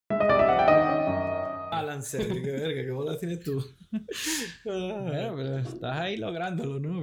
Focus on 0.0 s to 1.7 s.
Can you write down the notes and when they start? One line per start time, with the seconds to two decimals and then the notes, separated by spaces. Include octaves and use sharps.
0.10 G#3 E5
0.20 D#5
0.29 C2 D5
0.39 E5
0.49 F3 F#5
0.59 G5
0.68 D#3 D#5
0.88 C#4
1.07 F#2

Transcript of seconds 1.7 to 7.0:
Balancer. Qué verga, qué bola tienes tú. bueno, pero estás ahí lográndolo, ¿no?